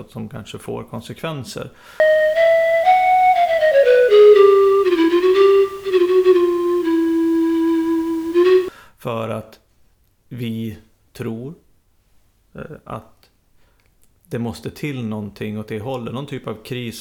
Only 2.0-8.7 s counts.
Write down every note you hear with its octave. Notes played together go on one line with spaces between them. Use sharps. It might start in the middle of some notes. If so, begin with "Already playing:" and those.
Already playing: D#5
E5
F#5
F5
E5
D#5
C#5
B4
G#4
G4
F#4
F4
E4
F4
F#4
G4
G4
F#4
F4
F#4
F#4
F4
E4
F4
F#4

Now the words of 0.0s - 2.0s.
att de kanske får konsekvenser.